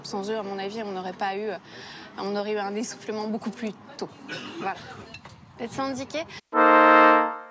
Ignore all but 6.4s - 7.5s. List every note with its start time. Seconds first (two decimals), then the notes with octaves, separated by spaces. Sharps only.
6.54 A#3 D#4 A4 C5